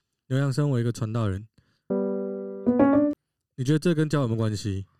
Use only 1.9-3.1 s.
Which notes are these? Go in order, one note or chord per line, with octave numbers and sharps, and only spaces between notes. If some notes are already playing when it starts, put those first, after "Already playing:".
Already playing: G3 B3
B3
C#4
D4